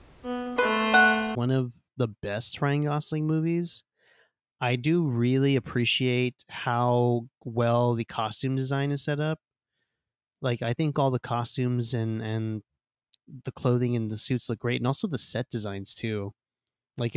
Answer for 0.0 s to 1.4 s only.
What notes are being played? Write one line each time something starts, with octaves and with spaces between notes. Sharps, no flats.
B3
A3 B4 C6
F#5